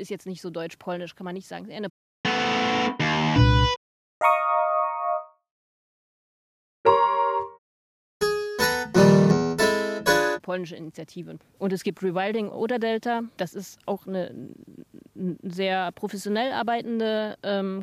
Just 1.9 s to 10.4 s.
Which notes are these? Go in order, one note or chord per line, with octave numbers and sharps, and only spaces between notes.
A3 B3
D#2
C2 A#2 D4 B4
D#5 F5 A#5 C#6 D#6
G4 A#4 C#5 A#5 C6 C#6
G#4
B3 A4 B4 A#5
F2 A#2 D#3 G3
E2
G#3 C4 E4 A4
D4 F4 G#4 B4 C#5